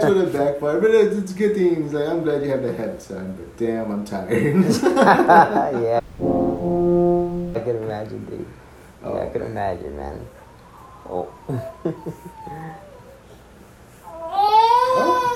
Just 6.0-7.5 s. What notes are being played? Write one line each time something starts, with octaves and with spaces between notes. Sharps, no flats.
F2 A2 C#3 F3
F3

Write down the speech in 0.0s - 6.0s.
when it backfires, But it's, it's a good thing. He's like, I'm glad you have the habit, son. But damn, I'm tired. yeah,